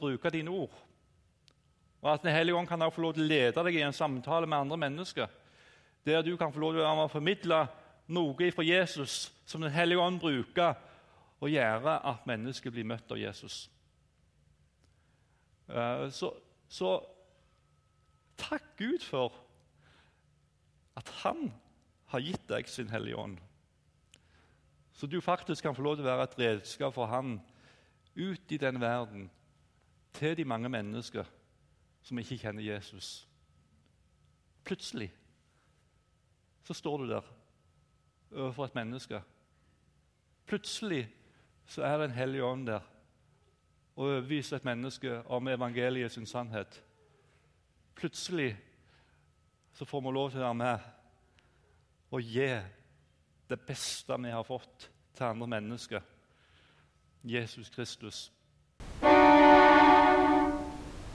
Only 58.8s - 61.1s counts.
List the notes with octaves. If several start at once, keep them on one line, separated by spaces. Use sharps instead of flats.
D4 D#4 F#4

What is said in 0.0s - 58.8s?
til å bruke dine ord. Og at Den hellige ånd kan få lov til å lede deg i en samtale med andre mennesker. Der du kan få lov til å formidle noe fra Jesus som Den hellige ånd bruker, og gjøre at mennesker blir møtt av Jesus. Eh, så, så takk Gud for at Han har gitt deg sin Hellige Ånd. Så du faktisk kan få lov til å være et redskap for Han ut i den verden, til de mange mennesker som ikke kjenner Jesus. Plutselig så står du der overfor et menneske. Plutselig så er det en hellig ånd der og overbeviser et menneske om evangeliet sin sannhet. Plutselig så får vi lov til å være med og gi det beste vi har fått til andre mennesker. Jesus Kristus,